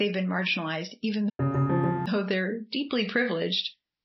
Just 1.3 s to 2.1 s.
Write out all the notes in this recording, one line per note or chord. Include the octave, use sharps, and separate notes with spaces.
C#3
C#3
F3
F3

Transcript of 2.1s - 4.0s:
though they're deeply privileged,